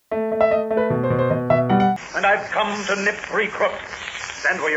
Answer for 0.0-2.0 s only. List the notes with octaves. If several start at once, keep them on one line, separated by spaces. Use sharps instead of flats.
A3
A3
E5
A3 D#5
A3
B4
B2
C5
B2
C5
B2 D#5
B2 E5
G3 F#5
F#5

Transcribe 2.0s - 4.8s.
And I've come to nip three crooks. Stand where